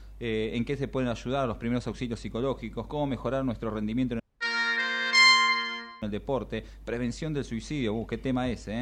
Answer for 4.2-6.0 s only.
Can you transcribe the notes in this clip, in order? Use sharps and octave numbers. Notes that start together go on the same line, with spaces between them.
A#3 F4 A#4
C5
C6
C6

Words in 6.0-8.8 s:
el deporte, prevención del suicidio, uh, qué tema ese.